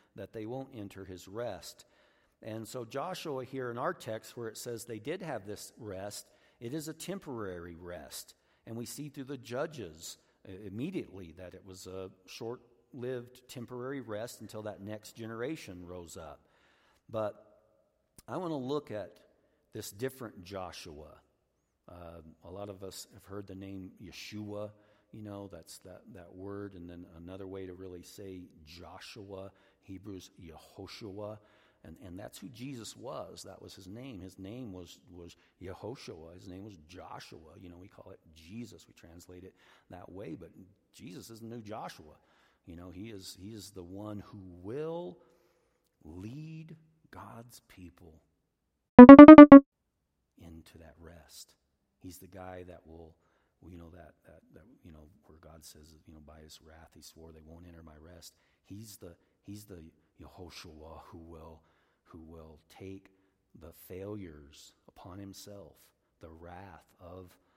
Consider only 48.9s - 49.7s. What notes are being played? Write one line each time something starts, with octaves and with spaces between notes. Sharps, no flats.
B3
C#4
D4
D#4
D4
C#4